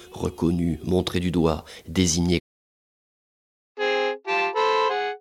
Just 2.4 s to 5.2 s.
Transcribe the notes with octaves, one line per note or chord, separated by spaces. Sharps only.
C4 G#4
F4 G4 A5
A4 C5 B5
G#4 F#5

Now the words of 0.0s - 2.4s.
reconnu, montré du doigt, désigné